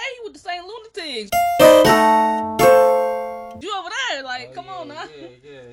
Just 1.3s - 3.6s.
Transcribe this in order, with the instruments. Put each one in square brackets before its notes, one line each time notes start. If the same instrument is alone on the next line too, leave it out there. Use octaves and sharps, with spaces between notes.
[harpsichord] F5
[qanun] D#4 B5 [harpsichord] C5 D5 D#5
[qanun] A3 A4 [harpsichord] F#5 A#5
[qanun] A4 C5 [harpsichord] F5 C#6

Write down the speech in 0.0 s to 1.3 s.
You with the St. Lunatics.